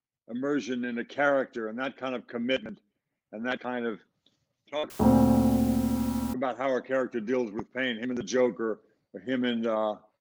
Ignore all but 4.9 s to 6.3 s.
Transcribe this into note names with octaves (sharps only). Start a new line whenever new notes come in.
D2 A#2 C4